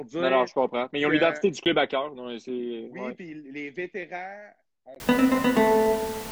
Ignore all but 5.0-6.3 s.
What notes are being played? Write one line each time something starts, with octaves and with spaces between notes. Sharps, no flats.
B3
C4
C4
B3
A3